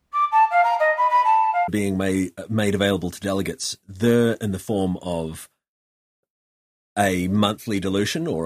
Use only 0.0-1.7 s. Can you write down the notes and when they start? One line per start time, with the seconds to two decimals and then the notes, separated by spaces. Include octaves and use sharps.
0.13 D6
0.31 A5
0.50 F5
0.63 A#5
0.79 D#5
0.96 B5
1.09 B5
1.24 A5
1.53 F5